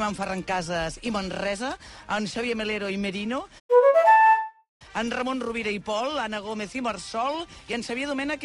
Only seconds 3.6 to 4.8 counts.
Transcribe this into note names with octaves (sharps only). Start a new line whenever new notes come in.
B4
C#5
E5
A5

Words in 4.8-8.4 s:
en Ramon Rovira i Pol, Anna Gómez i Marsol, i en Xavier Domènech